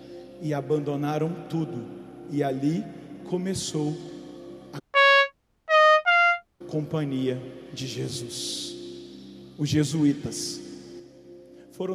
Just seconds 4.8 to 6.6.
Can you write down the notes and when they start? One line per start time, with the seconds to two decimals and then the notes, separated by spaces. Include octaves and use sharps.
4.95 C#5
5.70 D#5
6.07 F5